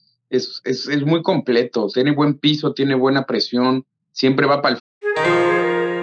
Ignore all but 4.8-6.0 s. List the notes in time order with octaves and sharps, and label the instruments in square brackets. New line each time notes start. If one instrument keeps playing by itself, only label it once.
[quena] G#4
[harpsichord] D#3 [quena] A#4
[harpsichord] F3 [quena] C5
[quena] G#4
A#4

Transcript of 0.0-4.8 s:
es, es, es muy completo, tiene buen piso, tiene buena presión, siempre va para el